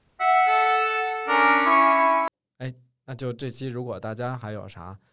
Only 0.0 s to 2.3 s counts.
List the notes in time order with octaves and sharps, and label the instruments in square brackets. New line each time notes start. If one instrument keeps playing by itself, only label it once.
[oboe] E5 [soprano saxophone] F#5
[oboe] A4
[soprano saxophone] C#4 [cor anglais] D4 [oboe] A#4
[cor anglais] E4 [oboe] C#6